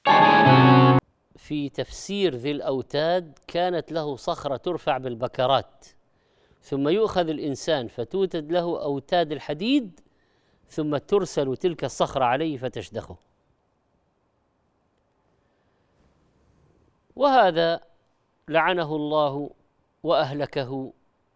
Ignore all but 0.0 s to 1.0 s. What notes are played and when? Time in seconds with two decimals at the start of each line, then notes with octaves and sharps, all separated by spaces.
0.07 D#3 G3 C#5 G#5 A5 C6
0.22 A2 D4 G#4
0.45 C3 C#4 F#4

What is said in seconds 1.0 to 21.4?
في تفسير ذي الأوتاد كانت له صخرة ترفع بالبكرات ثم يؤخذ الإنسان فتوتد له أوتاد الحديد ثم ترسل تلك الصخرة عليه فتشدخه. وهذا لعنه الله وأهلكه